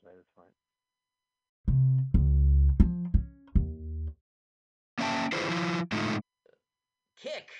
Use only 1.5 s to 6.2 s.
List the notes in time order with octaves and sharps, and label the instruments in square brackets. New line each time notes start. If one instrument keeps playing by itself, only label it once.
[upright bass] C3
C#2
F3
C#4
D#2
[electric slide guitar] A#3 C#4 E5 G5 A5
E4 F4 G#4 B4 C5
F3 E4 F4
A2 D3 G#3 A3 D#4 F4